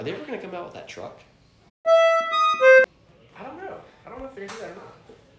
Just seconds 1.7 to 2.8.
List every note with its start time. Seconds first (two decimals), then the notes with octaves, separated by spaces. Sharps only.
1.87 E5
2.32 D#6
2.62 C5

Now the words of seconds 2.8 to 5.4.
I don't know. I don't know if they're gonna do that or not.